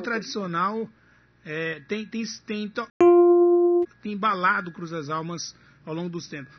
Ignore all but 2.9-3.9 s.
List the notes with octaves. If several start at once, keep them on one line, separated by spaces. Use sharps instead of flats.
F4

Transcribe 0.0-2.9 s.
tradicional é, tem, tem, tem,